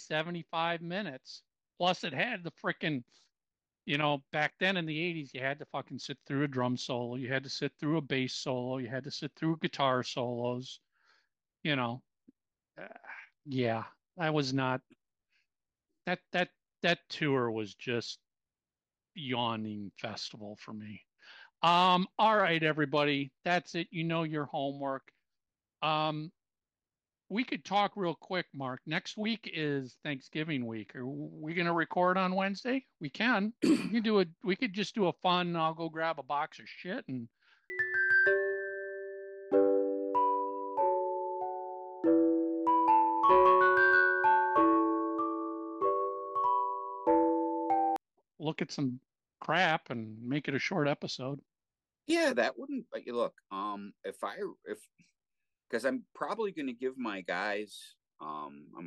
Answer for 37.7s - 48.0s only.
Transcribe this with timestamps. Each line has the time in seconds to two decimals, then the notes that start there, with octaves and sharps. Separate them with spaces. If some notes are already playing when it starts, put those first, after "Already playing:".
Already playing: F#4 B6
37.79 A6
37.94 G6
38.10 G6
38.26 G4 D5 A6
39.52 D4 G4 B4 D5
40.15 B5
40.77 F#4 A4 C#5 A5
41.41 F#5
42.04 E4 B4 D5
42.67 B5
42.88 A5
43.23 C#6
43.29 F#4 C#5 B5
43.46 C#6
43.61 F#6
43.77 G6
43.93 F#6
44.24 A5
44.56 E4 A4 D5 C#6
45.19 D6
45.81 G4 B4 D5 C#6
46.35 C#6
46.44 B5
47.07 E4 B4 D5 A5
47.70 G5